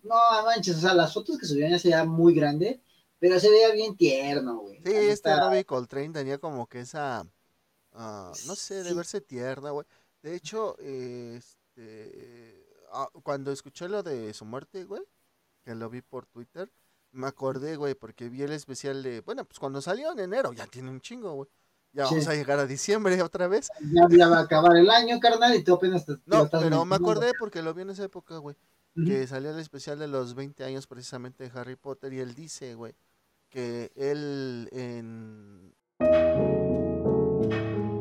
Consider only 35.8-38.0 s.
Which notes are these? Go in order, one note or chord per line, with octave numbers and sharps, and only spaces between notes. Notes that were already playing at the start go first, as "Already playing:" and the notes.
E2 D#5
C#3 F#3 A3
E2
C#3 F#3 A3
A2
G#3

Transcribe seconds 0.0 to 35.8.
no manches, o sea, las fotos que subían ya se veía muy grande, pero se veía bien tierno, güey. Sí, este Robbie Coltrane tenía como que esa, ah, no sé, de verse tierna, güey. De hecho, este, ah, cuando escuché lo de su muerte, güey, que lo vi por Twitter, me acordé, güey, porque vi el especial de. Bueno, pues cuando salió en enero, ya tiene un chingo, güey. Ya vamos a llegar a diciembre otra vez. Ya, va a acabar el año, carnal, y tú apenas te. No, pero me acordé porque lo vi en esa época, güey. Que salió el especial de los 20 años precisamente de Harry Potter y él dice, güey, que él en.